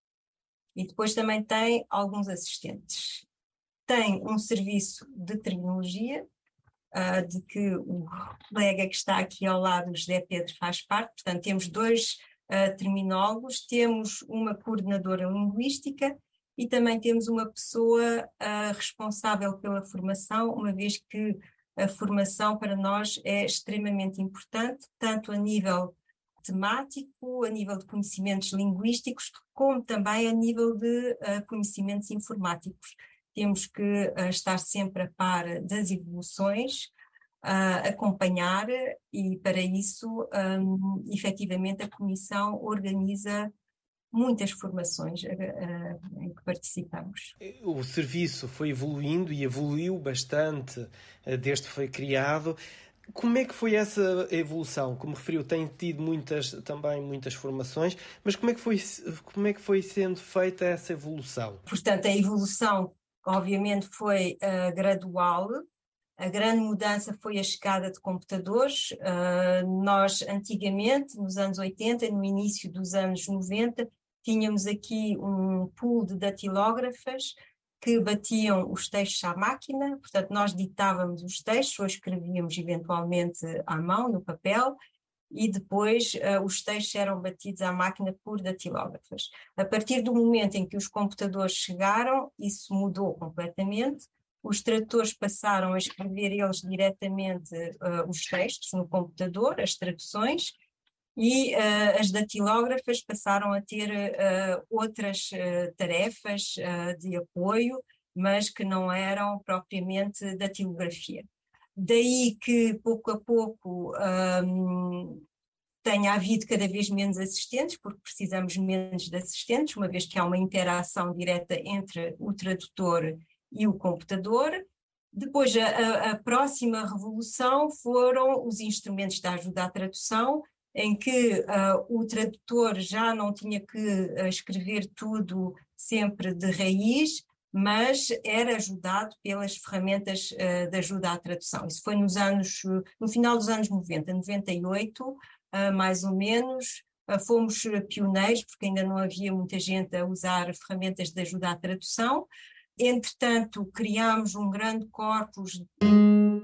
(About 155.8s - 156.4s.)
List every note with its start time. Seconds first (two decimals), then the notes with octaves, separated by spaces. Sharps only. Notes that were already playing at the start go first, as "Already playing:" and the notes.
155.81 G#3